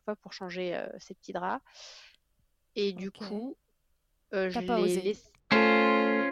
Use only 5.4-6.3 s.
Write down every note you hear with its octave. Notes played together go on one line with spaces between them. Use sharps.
A3 C#4 F4 A4 C5